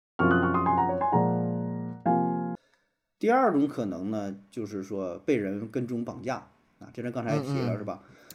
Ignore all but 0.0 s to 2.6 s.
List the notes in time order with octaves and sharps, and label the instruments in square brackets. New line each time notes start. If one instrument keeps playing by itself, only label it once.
[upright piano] F#2 F3 C4 F4 C#6 F6
D#6 F#6
C#6 F6
C6 D#6
G#5 C6
F#5 A#5
C#5
G#5 C6
A#2 F3 G#3 F#5 A#5
C3 F3 A#3 F4 F5 G#5